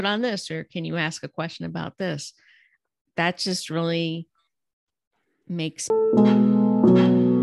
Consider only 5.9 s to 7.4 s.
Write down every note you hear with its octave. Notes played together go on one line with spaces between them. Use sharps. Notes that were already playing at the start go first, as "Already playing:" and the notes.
Already playing: A4
B2 G#3
B2 F#3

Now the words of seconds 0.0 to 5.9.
on this or can you ask a question about this? That just really makes